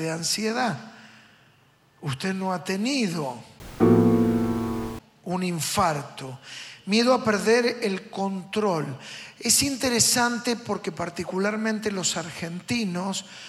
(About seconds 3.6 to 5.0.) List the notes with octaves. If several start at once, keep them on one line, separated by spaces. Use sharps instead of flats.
A2 F3 A#3 B3 F#4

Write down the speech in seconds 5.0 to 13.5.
un infarto. Miedo a perder el control. Es interesante porque particularmente los argentinos